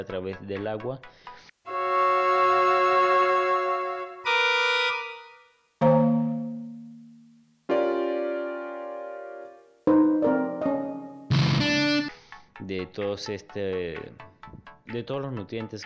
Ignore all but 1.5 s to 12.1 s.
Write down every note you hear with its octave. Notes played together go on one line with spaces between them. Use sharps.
F#4 C#5 F5 E6
A#4 B4 D6 D#6
D#3 A#3 C5 F5 A#5
C#4 F4 G4 A#4 D5
D#4 B4 C5
C4 A#4 D5
C#4 D#5
C#2 E3
D4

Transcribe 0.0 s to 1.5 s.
a través del agua